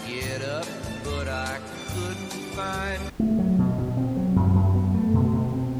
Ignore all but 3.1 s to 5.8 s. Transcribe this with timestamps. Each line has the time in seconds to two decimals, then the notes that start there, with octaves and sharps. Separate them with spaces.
3.20 A3
3.39 F#3
3.58 B2
3.78 B2
3.97 C4
4.17 F#3
4.36 F#2
4.55 F#2
4.75 B3
4.94 A3
5.14 B2
5.33 B2
5.53 C4